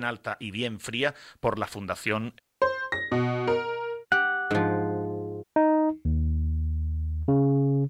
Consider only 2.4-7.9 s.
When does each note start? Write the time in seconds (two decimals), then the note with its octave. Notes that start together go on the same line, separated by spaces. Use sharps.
2.62 C5
2.92 A#6
3.12 B2
3.48 A#4
4.12 G4 F#5
4.51 G#2 F3
5.56 D#4
6.05 D#2
7.28 C#3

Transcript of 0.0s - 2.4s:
alta y bien fría por la Fundación